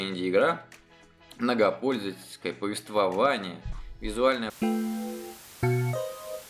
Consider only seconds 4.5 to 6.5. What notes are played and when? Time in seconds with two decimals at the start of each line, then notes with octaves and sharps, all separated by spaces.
4.62 A3 F4 B4 G5
5.63 B2 F#4 F5 A5 C#7
5.93 B4 C5 D#5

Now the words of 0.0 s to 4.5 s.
инди-игра, многопользовательское повествование, визуальное